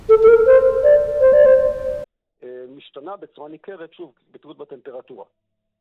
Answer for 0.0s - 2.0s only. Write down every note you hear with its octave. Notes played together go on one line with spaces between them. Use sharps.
A4
A4
A#4
C5
D5
C5
D5
C5